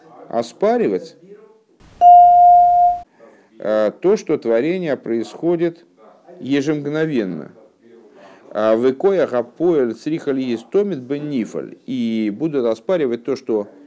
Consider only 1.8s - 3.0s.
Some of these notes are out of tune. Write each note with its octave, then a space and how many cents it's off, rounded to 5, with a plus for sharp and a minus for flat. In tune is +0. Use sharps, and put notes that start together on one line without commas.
F5 +20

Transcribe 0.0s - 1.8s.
оспаривать Э,